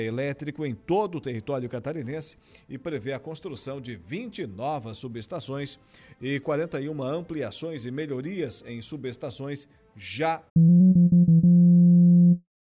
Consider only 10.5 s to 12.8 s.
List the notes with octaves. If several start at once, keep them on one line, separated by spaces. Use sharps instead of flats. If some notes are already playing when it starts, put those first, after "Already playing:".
E3
F3
F#3
F3
F3
E3
F3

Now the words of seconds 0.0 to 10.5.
elétrico em todo o território catarinense e prevê a construção de 20 novas subestações e 41 ampliações e melhorias em subestações já